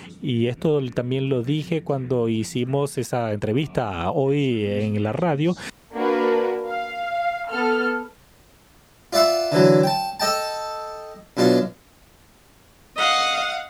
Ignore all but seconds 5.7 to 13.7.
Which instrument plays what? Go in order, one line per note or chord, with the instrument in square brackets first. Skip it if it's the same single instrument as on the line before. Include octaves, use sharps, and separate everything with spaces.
[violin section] A#3 D4 F#4 A#4 B4
F5
B3 A4 F6
[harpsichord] F4 D5 E5 F#5 C6
D3 E3 F#3
G5 A5
A4 D#5 G5 A5
F#2 B2 D4 F4
[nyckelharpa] D#5 [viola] F5 F#5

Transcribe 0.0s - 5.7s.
Y esto también lo dije cuando hicimos esa entrevista hoy en la radio.